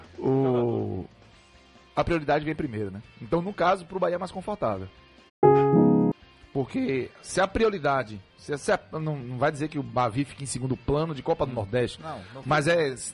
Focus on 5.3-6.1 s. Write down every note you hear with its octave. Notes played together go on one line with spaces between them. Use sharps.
C#3 G#4
F3 G#3 B3 D#4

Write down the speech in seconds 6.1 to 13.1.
Porque se a prioridade. Se, se a- não, não vai dizer que o Bavi fica em segundo plano de Copa do Nordeste. Não, não mas é.